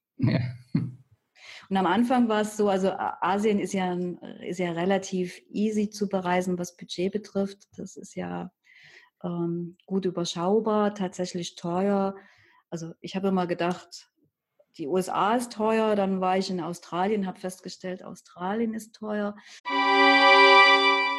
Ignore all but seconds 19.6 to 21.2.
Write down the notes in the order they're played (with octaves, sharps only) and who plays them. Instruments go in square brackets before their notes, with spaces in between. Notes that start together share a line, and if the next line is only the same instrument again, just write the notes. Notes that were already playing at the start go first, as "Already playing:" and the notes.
[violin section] C#4 G4 B5 D6